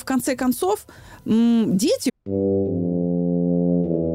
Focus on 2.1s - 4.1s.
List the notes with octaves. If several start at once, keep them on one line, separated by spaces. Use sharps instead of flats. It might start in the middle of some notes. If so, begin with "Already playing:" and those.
G2
F2
E2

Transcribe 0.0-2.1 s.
в конце концов, дети